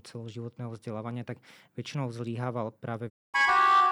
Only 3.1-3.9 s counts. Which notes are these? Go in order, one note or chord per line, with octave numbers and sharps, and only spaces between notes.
G#5 B5 C#6
F#4 G4